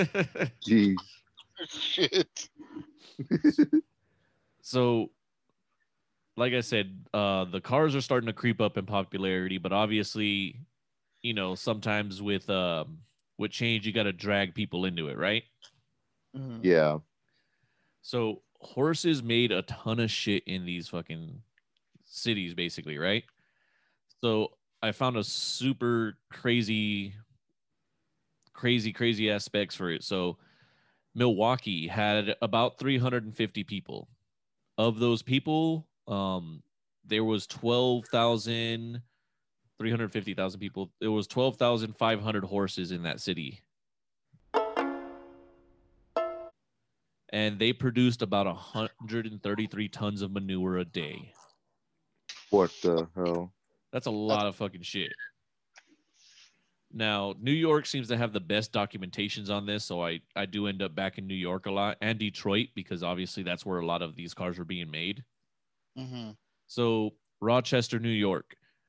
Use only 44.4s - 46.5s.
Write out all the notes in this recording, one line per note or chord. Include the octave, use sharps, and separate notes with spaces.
A4 A#4 E5
C#4 D4 F4
F4 E5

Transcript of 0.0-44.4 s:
Jeez. Shit. So like i said uh the cars are starting to creep up in popularity but obviously you know sometimes with um with change you got to drag people into it right Mhm. Yeah. so horses made a ton of shit in these fucking cities basically right so i found a super crazy crazy crazy aspects for it so milwaukee had about 350 people of those people um there was 12,000 350,000 people. There was 12,500 horses in that city.